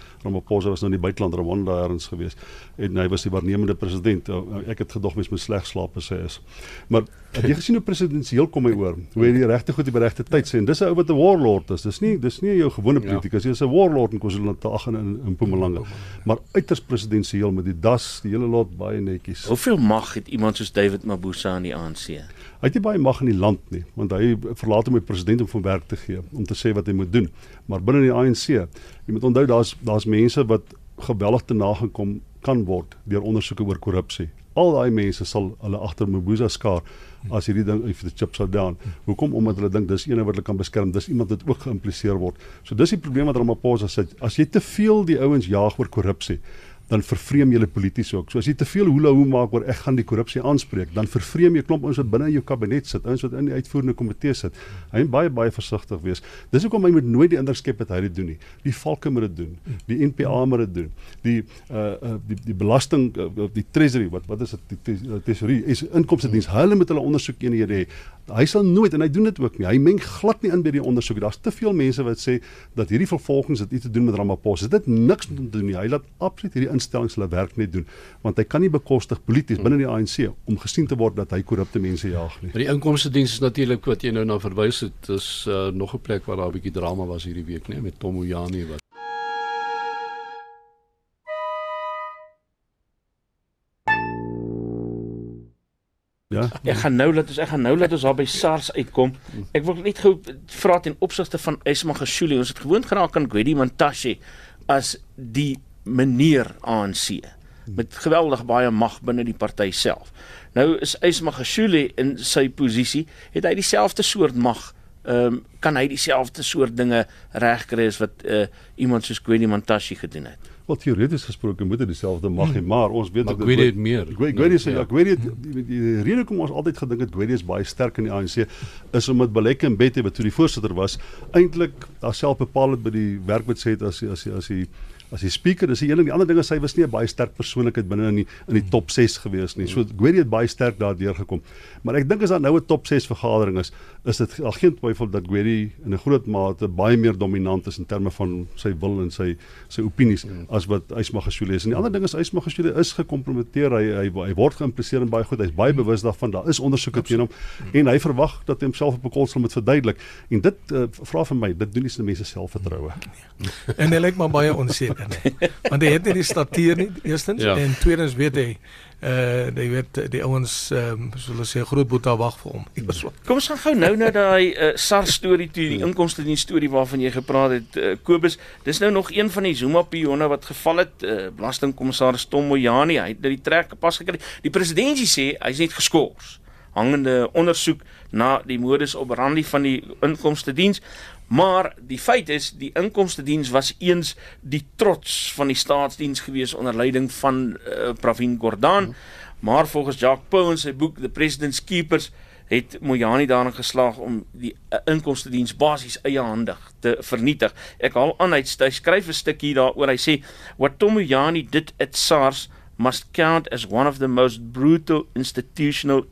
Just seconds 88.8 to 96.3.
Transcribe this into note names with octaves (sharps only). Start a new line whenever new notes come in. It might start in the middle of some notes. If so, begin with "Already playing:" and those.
A#4 G#5
D#5 B5
A#1 A5